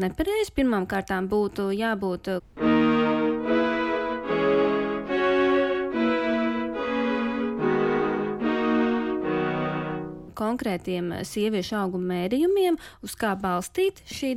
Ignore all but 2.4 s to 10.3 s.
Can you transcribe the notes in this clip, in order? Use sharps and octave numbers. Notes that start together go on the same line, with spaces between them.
D#3 A#3 D#4 A#4
A#3 E4 G#4 B4
E3 G#3 C#4 G#4 C#5
C#4 F#4 C#5
A#3 E4 B4
A#3 C#4 G#4 B4
D#3 G#3 B3 F#4
A#3 D#4 F#4
D#3 F#3 B3 F#4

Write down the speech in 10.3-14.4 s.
konkrētiem sieviešu auguma mērījumiem, uz kā balstīt šī